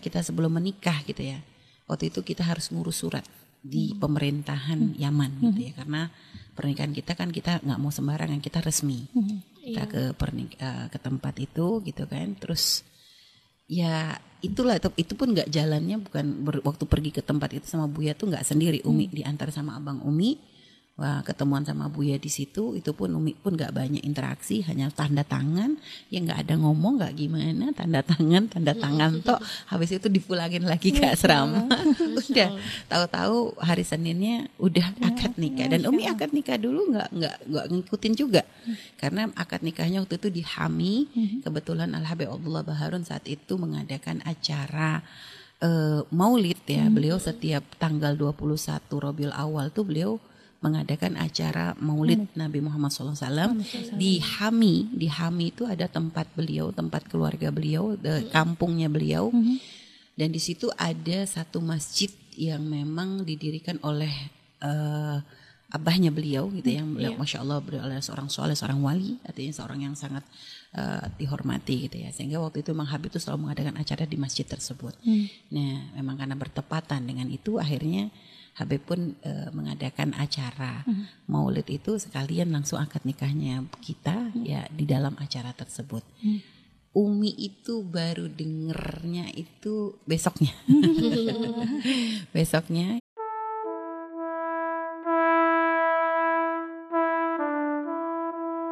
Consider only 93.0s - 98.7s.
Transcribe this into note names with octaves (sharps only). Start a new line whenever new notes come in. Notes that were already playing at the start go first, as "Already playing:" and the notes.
A4
E4
E4
E4
E4
D4
E4
E4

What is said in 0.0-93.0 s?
kita sebelum menikah gitu ya, waktu itu kita harus ngurus surat di pemerintahan Yaman gitu ya, karena pernikahan kita kan kita nggak mau sembarangan, kita resmi. Kita ke pernik uh, ke tempat itu gitu kan, terus ya itulah itu, itu pun nggak jalannya bukan ber, waktu pergi ke tempat itu sama Buya tuh nggak sendiri Umi diantar sama abang Umi Wah, ketemuan sama Buya di situ itu pun Umi pun nggak banyak interaksi hanya tanda tangan. Yang nggak ada ngomong nggak gimana tanda tangan tanda tangan toh habis itu dipulangin lagi ke asrama. udah tahu-tahu hari Seninnya udah akad nikah. Dan Umi akad nikah dulu nggak nggak nggak ngikutin juga. Karena akad nikahnya waktu itu di Hami. Kebetulan Al Habib Abdullah Baharun saat itu mengadakan acara uh, Maulid ya. Beliau setiap tanggal 21 Robiul Awal tuh beliau mengadakan acara Maulid Nabi Muhammad SAW di Hami. Di Hami itu ada tempat beliau, tempat keluarga beliau, de, kampungnya beliau. Dan di situ ada satu masjid yang memang didirikan oleh uh, abahnya beliau gitu yang beliau, masya Allah beliau adalah seorang soleh, seorang wali, artinya seorang yang sangat uh, dihormati gitu ya. Sehingga waktu itu Mang Habib itu selalu mengadakan acara di masjid tersebut. Nah, memang karena bertepatan dengan itu akhirnya Habib pun e, mengadakan acara Hmm. Maulid itu sekalian langsung akad nikahnya kita ya di dalam acara tersebut. Hmm. Umi itu baru dengernya itu besoknya. besoknya